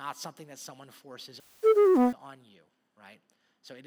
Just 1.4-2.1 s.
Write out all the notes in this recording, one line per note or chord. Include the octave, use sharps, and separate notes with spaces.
A4
G#4
F#4
B3